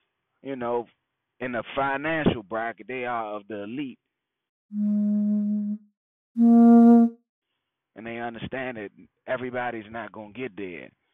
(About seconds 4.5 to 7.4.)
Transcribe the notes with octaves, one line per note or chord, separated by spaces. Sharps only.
G#3
A#3